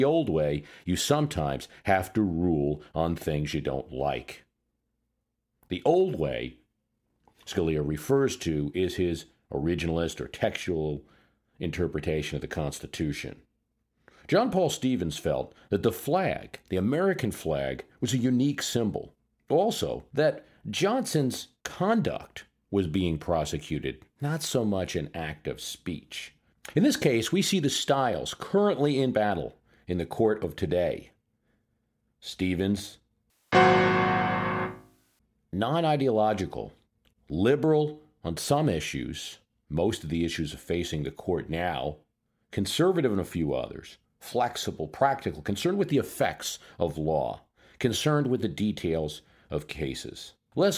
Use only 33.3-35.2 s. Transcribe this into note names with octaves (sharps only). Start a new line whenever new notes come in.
G#1 A#2 F#3 F#4 C5 F#5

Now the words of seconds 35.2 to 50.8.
non ideological, liberal on some issues, most of the issues facing the court now, conservative in a few others, flexible, practical, concerned with the effects of law, concerned with the details of cases, less